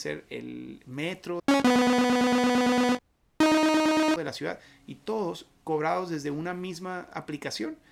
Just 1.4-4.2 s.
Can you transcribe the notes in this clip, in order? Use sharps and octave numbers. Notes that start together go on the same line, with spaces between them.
C#4
B3
D#4